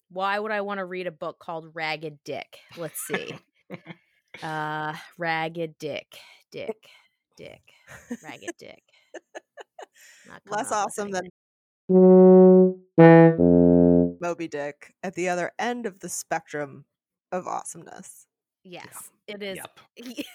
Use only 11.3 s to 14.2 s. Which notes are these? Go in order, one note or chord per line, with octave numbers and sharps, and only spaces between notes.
F#3
E3
F2